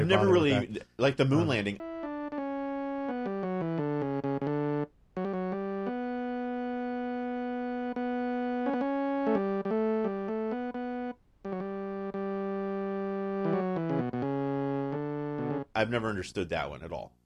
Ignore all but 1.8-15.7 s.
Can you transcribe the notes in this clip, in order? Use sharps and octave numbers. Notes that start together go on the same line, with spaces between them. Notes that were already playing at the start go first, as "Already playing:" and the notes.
Already playing: E4
D4
D4
C#4
B3
G3
F#3
E3
D3
C#3
C#3
C#3
D3
F#3
G3
F#3
G3
B3
B3
C#4
B3
C#4
A3
G3
G3
A3
G3
A3
B3
B3
G3
F#3
G3
G3
E3
F#3
E3
C#3
B2
B2
C#3
D3
B2
C#3